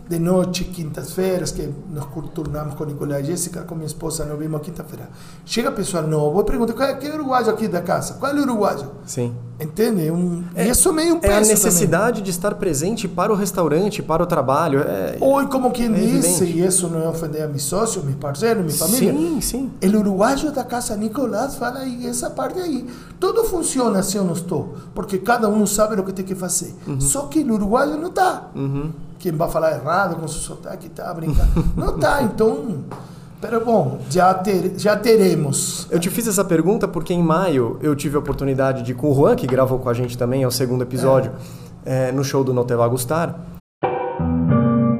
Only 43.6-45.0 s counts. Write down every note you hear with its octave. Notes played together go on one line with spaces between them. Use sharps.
F#4 B4 C5 G5 A5 A#5
E2
G#2 C3 G#3 A#3 D5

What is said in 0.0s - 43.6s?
de noite, quintas-feiras, que nos turnamos com Nicolás e Jéssica, com minha esposa, nos vimos quinta-feira. Chega pessoal novo e pergunta, qual é, quem é o uruguaio aqui da casa? Qual é o uruguaio? Sim. Entende? Um, e isso é meio um É a necessidade de estar presente para o restaurante, para o trabalho. É... também. Ou como quem É disse, evidente. e isso não é ofender a meus sócios, meus parceiros, minha família. Sim, sim. O uruguaio da casa Nicolás fala aí, essa parte aí. Tudo funciona se eu não estou, porque cada um sabe o que tem que fazer. Só que o uruguaio não está. Quem vai falar errado com seu sotaque tá brincando. não está, então. Pero bom, já, ter, já teremos. Eu te fiz essa pergunta porque em maio eu tive a oportunidade de com o Juan, que gravou com a gente também, é o segundo episódio, é, no show do No Te Va Gustar,